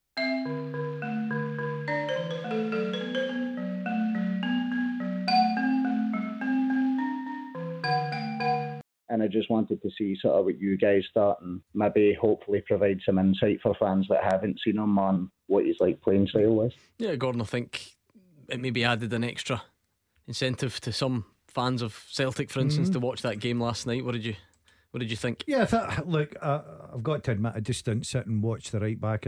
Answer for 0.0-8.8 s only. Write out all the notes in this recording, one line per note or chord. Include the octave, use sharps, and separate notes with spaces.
C4 E5
D3
D3
A3
D3
D3
D4 D5
C5
E3
B4
A3
A4
F#3 A4
B4
B3
C5
B3
F#3
A3
F#3
B3
B3
F#3
A3 F#5
C4
A3
G3
C4
C4
D4
D4
E3
D3 F#5
A3 G5
D3 F#5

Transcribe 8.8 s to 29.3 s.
And I just wanted to see sort of what you guys thought and maybe hopefully provide some insight for fans that haven't seen him on what he's like playing style was. Yeah, Gordon, I think it maybe added an extra incentive to some fans of Celtic, for instance, mm-hmm. to watch that game last night. What did you what did you think? Yeah, thought, look, uh, I've got to admit, I just didn't sit and watch the right back.